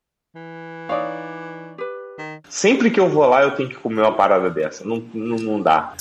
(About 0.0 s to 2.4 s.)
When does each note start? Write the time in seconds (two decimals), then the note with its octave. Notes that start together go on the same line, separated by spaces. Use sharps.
0.35 E3
0.89 D#4 F4 C#5 D5 F5
1.78 G4 B4
2.19 D#3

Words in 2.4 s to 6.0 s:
Sempre que eu vou lá, eu tenho que comer uma parada dessa. Não, não, não dá.